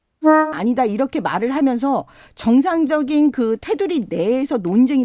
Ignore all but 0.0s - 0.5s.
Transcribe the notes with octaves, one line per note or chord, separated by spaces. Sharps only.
D#4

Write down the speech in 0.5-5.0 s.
아니다 이렇게 말을 하면서 정상적인 그 테두리 내에서 논쟁이